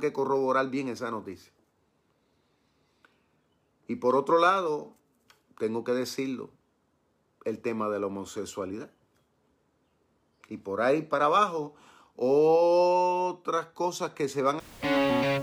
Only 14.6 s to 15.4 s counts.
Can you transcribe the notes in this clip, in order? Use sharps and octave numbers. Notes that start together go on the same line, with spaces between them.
D3 C#4
C#3
B2
C#3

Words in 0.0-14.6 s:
que corroborar bien esa noticia. Y por otro lado, tengo que decirlo, el tema de la homosexualidad. Y por ahí para abajo, otras cosas que se van